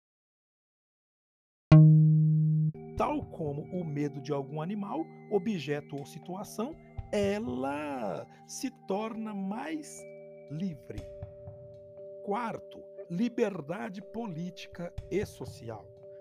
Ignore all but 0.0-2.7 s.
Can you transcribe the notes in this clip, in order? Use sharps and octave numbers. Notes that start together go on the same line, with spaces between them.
D#3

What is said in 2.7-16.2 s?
tal como o medo de algum animal, objeto ou situação, ela se torna mais livre. Quarto, liberdade política e social.